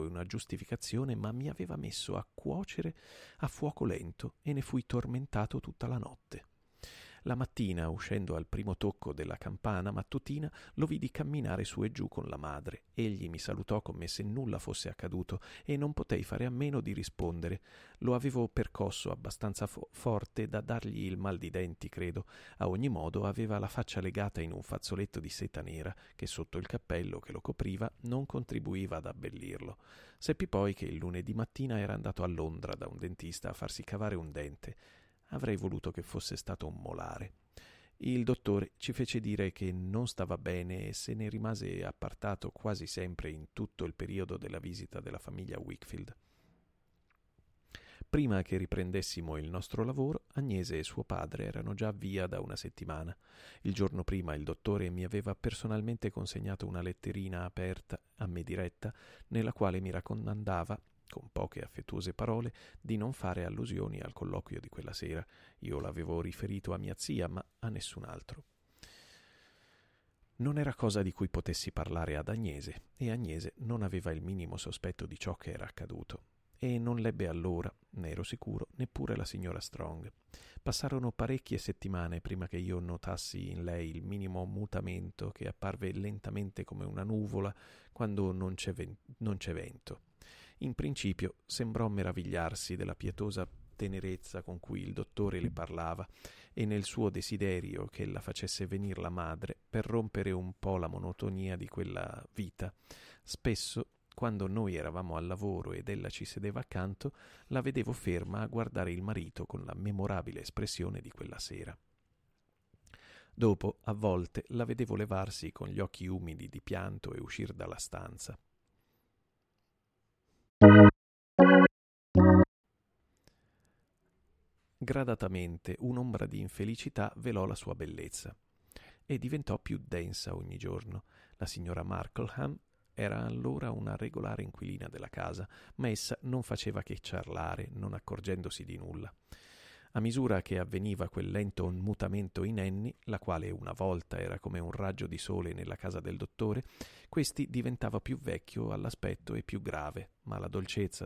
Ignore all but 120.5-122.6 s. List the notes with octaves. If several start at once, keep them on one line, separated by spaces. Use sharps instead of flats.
G#2 G#3 D#4 B4
F#3 C#4 B4
F#2 F#3 D#4